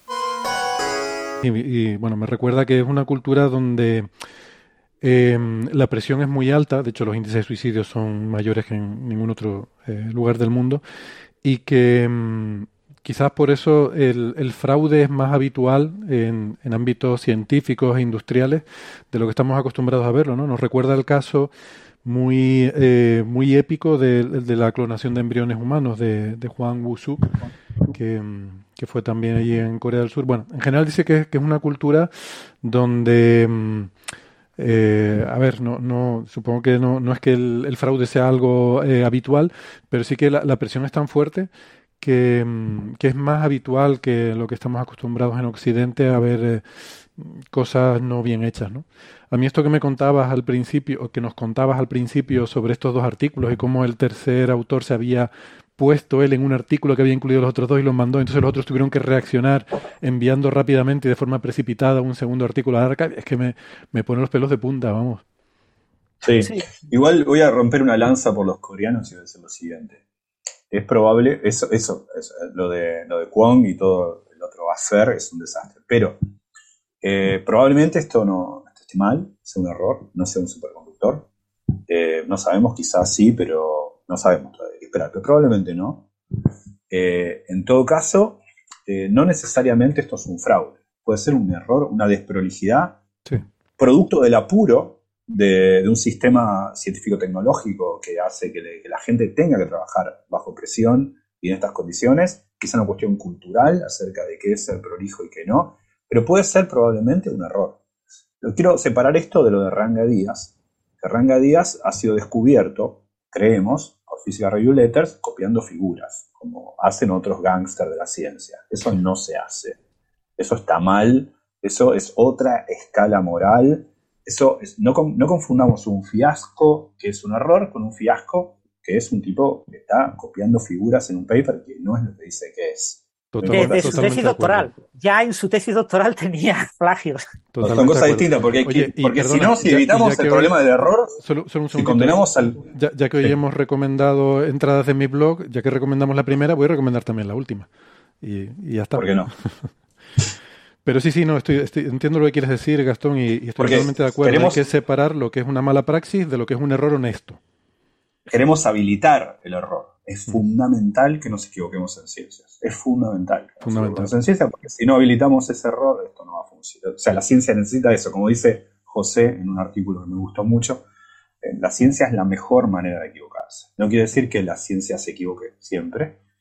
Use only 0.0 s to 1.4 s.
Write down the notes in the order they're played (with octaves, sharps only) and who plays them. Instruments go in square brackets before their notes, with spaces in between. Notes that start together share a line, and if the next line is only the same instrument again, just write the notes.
[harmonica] A#3 B4 C6
[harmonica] B4 F#5 G5 [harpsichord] C#5
[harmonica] C#4 E4 [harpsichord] G#4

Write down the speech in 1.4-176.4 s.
y, bueno, me recuerda que es una cultura donde Em, la presión es muy alta, de hecho los índices de suicidio son mayores que en ningún otro eh, lugar del mundo, y que em, quizás por eso el, fraude es más habitual en, ámbitos científicos e industriales de lo que estamos acostumbrados a verlo. ¿no? Nos recuerda el caso muy, eh, muy épico de, la clonación de embriones humanos de, Juan Wusu, que, em, que, fue también allí en Corea del Sur. Bueno, en general dice que, que es una cultura donde eh, a ver, no, no, supongo que no, no es que el, fraude sea algo eh, habitual, pero sí que la, presión es tan fuerte que, mm, que, es más habitual que lo que estamos acostumbrados en Occidente a ver eh, cosas no bien hechas, ¿no? A mí esto que me contabas al principio, o que nos contabas al principio sobre estos dos artículos y cómo el tercer autor se había puesto él en un artículo que había incluido los otros dos y los mandó, entonces los otros tuvieron que reaccionar enviando rápidamente y de forma precipitada un segundo artículo a Arca, es que me, me pone los pelos de punta, vamos. Sí. igual voy a romper una lanza por los coreanos y voy a decir lo siguiente. Es probable, eso, eso, lo, de, lo de Kwon y todo el otro ser es un desastre, pero eh, probablemente esto no esté mal, sea un error, no sea un superconductor. Eh, no sabemos, quizás sí, pero no sabemos todavía pero probablemente no. Eh, en todo caso, eh, no necesariamente esto es un fraude. Puede ser un error, una desprolijidad, producto del apuro de, un sistema científico-tecnológico que hace que, la gente tenga que trabajar bajo presión y en estas condiciones. Quizá una cuestión cultural acerca de qué es ser prolijo y qué no, pero puede ser probablemente un error. Quiero separar esto de lo de Ranga Díaz. Que Ranga Díaz ha sido descubierto, creemos, física review letters copiando figuras, como hacen otros gángsters de la ciencia. Eso no se hace. Eso está mal. Eso es otra escala moral. Eso es, no, no confundamos un fiasco, que es un error, con un fiasco que es un tipo que está copiando figuras en un paper que no es lo que dice que es. Desde su tesis doctoral. Ya en su tesis doctoral tenía plagios. Son cosas distintas, porque, porque si no, si evitamos el problema del error, si condenamos al... Ya, que hoy hemos recomendado entradas de mi blog, ya que recomendamos la primera, voy a recomendar también la última. Y, ya está. ¿Por qué no? Pero sí, sí, no, estoy, entiendo lo que quieres decir, Gastón, y, estoy totalmente de acuerdo. Hay que separar lo que es una mala praxis de lo que es un error honesto. Queremos habilitar el error es fundamental que nos equivoquemos en ciencias. Es fundamental. Fundamental. En ciencias, porque si no habilitamos ese error, esto no va a funcionar. O sea, la ciencia necesita eso. Como dice José en un artículo que me gustó mucho, eh, la ciencia es la mejor manera de equivocarse. No quiere decir que la ciencia se equivoque siempre,